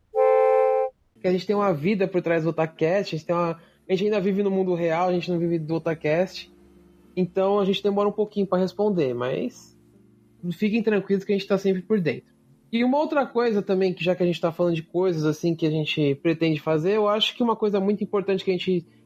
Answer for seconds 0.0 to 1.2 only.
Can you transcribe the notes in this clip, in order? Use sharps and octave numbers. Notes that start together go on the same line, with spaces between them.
A4 C5 G5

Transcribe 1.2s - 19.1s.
Que a gente tem uma vida por trás do Otacast, a gente, tem uma... a gente ainda vive no mundo real, a gente não vive do Otacast. Então a gente demora um pouquinho para responder, mas fiquem tranquilos que a gente está sempre por dentro. E uma outra coisa também, que já que a gente está falando de coisas assim que a gente pretende fazer, eu acho que uma coisa muito importante que a gente